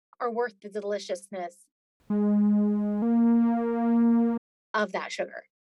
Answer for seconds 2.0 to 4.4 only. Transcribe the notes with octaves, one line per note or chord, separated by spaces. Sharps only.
G#3
A#3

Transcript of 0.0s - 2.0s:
are worth the deliciousness